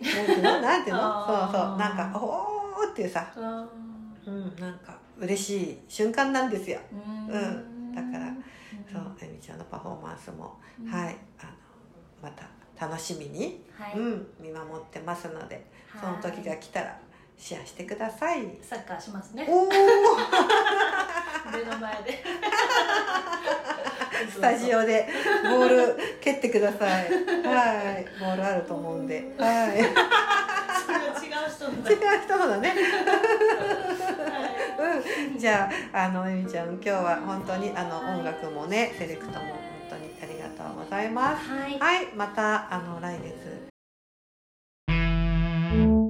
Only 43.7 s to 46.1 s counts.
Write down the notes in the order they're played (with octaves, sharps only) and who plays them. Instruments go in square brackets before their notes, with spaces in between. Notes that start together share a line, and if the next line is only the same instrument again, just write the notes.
[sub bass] F#1 [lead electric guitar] E3
[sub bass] D2 [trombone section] A3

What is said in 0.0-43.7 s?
なんていうの？なんていうの？そうそう。なんかおーっていうさ、うん。うん、なんか嬉しい瞬間なんですよ。うん。うん。だからそうえみちゃんのパフォーマンスも、うん。はいあのまた楽しみに、はい、うん、見守ってますのではい。その時が来たらシェアしてください。サッカーしますね。おお 目の前でスタジオでボール蹴ってください。はい、ボールあると思うんで、はい。違う人のだ違う人のだね。はい。うん、じゃあ、あの、えみちゃん、今日は本当に、あの、音楽もね、セレクトも本当にありがとうございます。はい。はい、また、あの、来月、